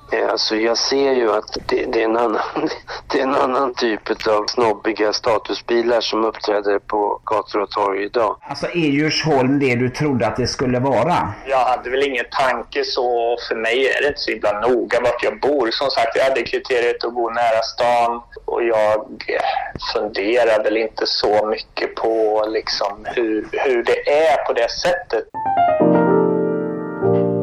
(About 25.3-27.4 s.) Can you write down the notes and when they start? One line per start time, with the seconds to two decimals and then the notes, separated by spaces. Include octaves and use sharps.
25.34 A5
25.46 G5
25.57 F5
25.68 D#5
25.80 C3 F3 A#3 D#4 D5
25.95 A#4
26.07 G4
26.10 A4
27.02 A#2 F3 A#3 D4 G4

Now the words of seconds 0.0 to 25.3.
Eh, alltså jag ser ju att det, det, är, en annan, det är en annan typ av snobbiga statusbilar som uppträder på gator och torg idag. Alltså är Djursholm det du trodde att det skulle vara? Jag hade väl ingen tanke så. För mig är det inte så himla noga vart jag bor. Som sagt, jag hade kriteriet att bo nära stan och jag funderar väl inte så mycket på liksom hur, hur det är på det sättet.